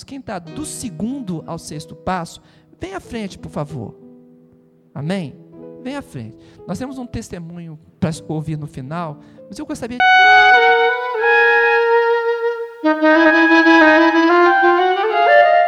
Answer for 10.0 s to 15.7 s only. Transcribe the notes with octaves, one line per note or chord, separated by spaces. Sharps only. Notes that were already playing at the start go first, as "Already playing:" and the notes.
Already playing: F#5
G4
G#4
B4
A#4
B4
A4
A#4 G#5
D#4
D#4
E4 G#5
D#4
E4
E4
E4
D#4
E4
E4
F4
G5
F4
F#4 F#5
G4
A4
G#4 F5
D5
D#5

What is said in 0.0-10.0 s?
Quem está do segundo ao sexto passo, vem à frente, por favor. Amém? Vem à frente. Nós temos um testemunho para ouvir no final, mas eu gostaria